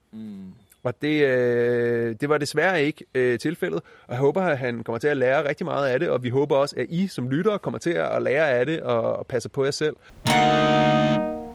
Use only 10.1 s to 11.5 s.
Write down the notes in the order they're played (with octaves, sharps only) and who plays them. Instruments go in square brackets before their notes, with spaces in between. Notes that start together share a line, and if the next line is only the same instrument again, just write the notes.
[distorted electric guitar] D3 A3 [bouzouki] A#3 F#5 [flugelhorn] D#4